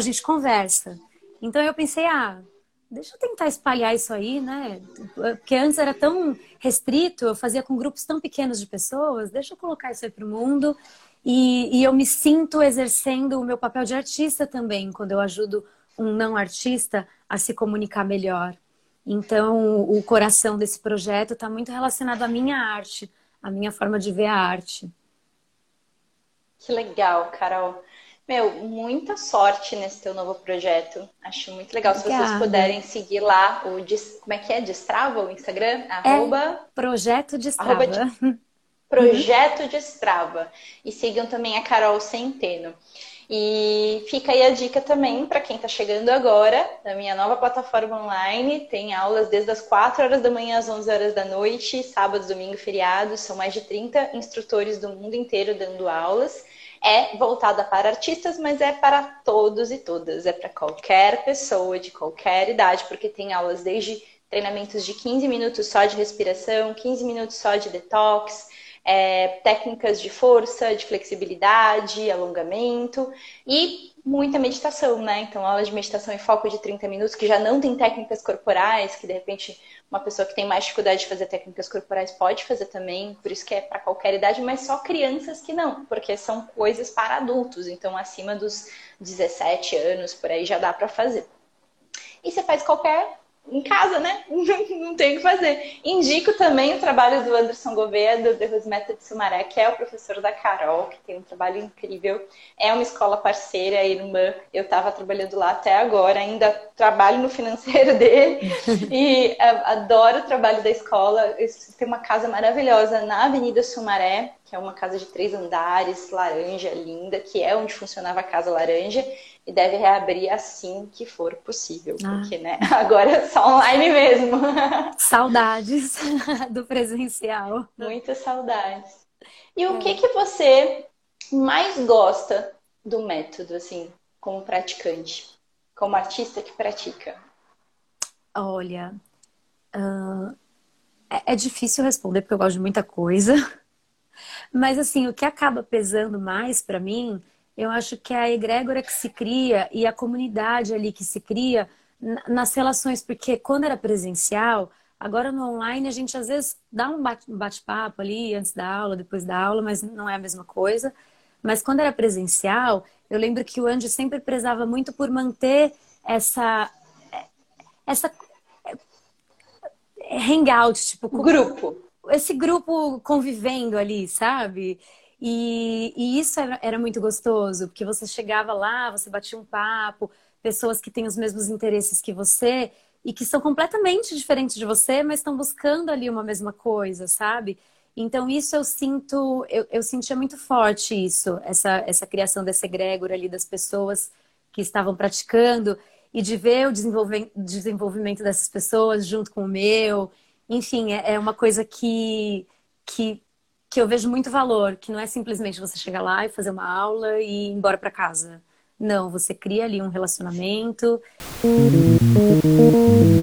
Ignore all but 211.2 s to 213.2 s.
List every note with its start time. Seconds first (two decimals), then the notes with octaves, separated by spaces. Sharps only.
211.44 A#3
211.58 C#3
211.73 E3
211.87 A#2
212.01 A#2
212.16 G#3
212.30 D#3
212.44 D#3
212.59 A#3
212.73 A#3
212.87 G#2
213.01 E3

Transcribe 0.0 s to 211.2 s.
a gente conversa. Então, eu pensei, ah, deixa eu tentar espalhar isso aí, né? Porque antes era tão restrito, eu fazia com grupos tão pequenos de pessoas, deixa eu colocar isso aí para o mundo. E, e, eu me sinto exercendo o meu papel de artista também, quando eu ajudo um não artista a se comunicar melhor. Então, o coração desse projeto está muito relacionado à minha arte, à minha forma de ver a arte. Que legal, Carol. Meu, muita sorte nesse teu novo projeto. Acho muito legal. Obrigada. Se vocês puderem seguir lá o como é que é? Destrava o Instagram? É arroba... Projeto Destrava. Arroba de... Projeto Destrava. E sigam também a Carol Centeno. E fica aí a dica também para quem está chegando agora, da minha nova plataforma online. Tem aulas desde as 4 horas da manhã às 11 horas da noite, sábado, domingo, feriado. São mais de 30 instrutores do mundo inteiro dando aulas. É voltada para artistas, mas é para todos e todas. É para qualquer pessoa de qualquer idade, porque tem aulas desde treinamentos de 15 minutos só de respiração, 15 minutos só de detox, é, técnicas de força, de flexibilidade, alongamento e muita meditação, né? Então, aula de meditação em foco de 30 minutos, que já não tem técnicas corporais, que de repente uma pessoa que tem mais dificuldade de fazer técnicas corporais pode fazer também, por isso que é para qualquer idade, mas só crianças que não, porque são coisas para adultos, então acima dos 17 anos, por aí já dá para fazer. E você faz qualquer em casa, né? Não tem o que fazer. Indico também o trabalho do Anderson Gouveia, do The Rose Method Sumaré, que é o professor da Carol, que tem um trabalho incrível. É uma escola parceira, irmã. Eu estava trabalhando lá até agora, ainda trabalho no financeiro dele. e é, adoro o trabalho da escola. Tem uma casa maravilhosa na Avenida Sumaré, que é uma casa de três andares, laranja, linda, que é onde funcionava a Casa Laranja e deve reabrir assim que for possível, ah. porque né, agora é só online mesmo. Saudades do presencial. Muitas saudades. E o é. que que você mais gosta do método assim, como praticante, como artista que pratica? Olha, uh, é, é difícil responder porque eu gosto de muita coisa. Mas assim, o que acaba pesando mais para mim eu acho que é a egrégora que se cria e a comunidade ali que se cria nas relações, porque quando era presencial, agora no online a gente às vezes dá um bate-papo ali antes da aula, depois da aula, mas não é a mesma coisa. Mas quando era presencial, eu lembro que o Andy sempre prezava muito por manter essa essa hangout, tipo, grupo. Esse grupo convivendo ali, sabe? E, e isso era, era, muito gostoso, porque você chegava lá, você batia um papo, pessoas que têm os mesmos interesses que você e que são completamente diferentes de você, mas estão buscando ali uma mesma coisa, sabe? Então isso eu sinto, eu, eu sentia muito forte isso, essa, essa criação dessa egrégora ali das pessoas que estavam praticando e de ver o desenvolvimento, desenvolvimento dessas pessoas junto com o meu. Enfim, é, é uma coisa que, que que eu vejo muito valor, que não é simplesmente você chegar lá e fazer uma aula e ir embora para casa. Não, você cria ali um relacionamento